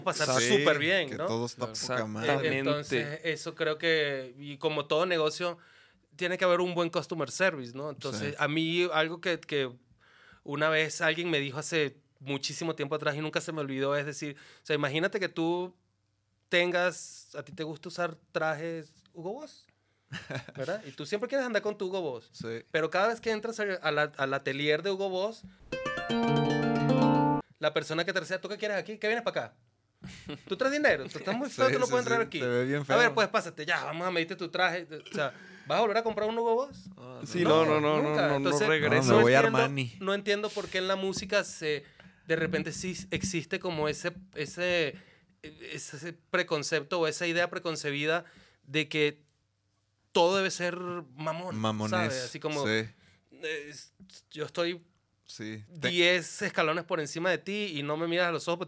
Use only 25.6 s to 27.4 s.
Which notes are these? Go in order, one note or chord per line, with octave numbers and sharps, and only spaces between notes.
C5
D5
F5
A#3 G5
D3 G5
G5
D3 D5
A#3 F5
D3 A#4
C4
A#3 D4
A#3